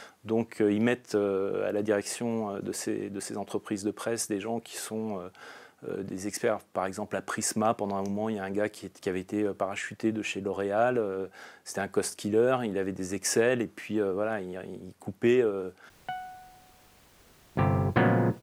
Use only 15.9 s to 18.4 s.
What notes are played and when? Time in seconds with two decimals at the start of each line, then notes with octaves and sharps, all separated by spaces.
16.09 F#5
17.57 G1 C3 G4
17.96 A#2 C#3 F3 F#3 G#3 B3